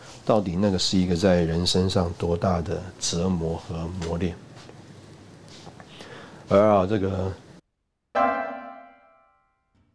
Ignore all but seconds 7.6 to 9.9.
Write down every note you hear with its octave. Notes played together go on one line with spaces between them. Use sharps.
D5 E5 F5 G5 C6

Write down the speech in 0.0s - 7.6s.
到底那个是一个在人身上多大的折磨和磨练。而啊，这个